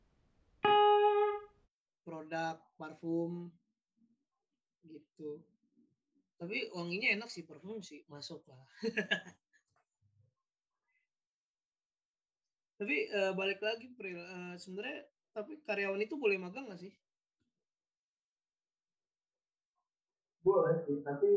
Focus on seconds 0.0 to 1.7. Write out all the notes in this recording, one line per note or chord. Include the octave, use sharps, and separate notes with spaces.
G#4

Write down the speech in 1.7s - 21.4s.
produk parfum gitu. Tapi wanginya enak sih parfum sih masuk lah tapi uh, balik lagi Pril uh, sebenarnya tapi karyawan itu boleh magang nggak sih? Boleh sih tapi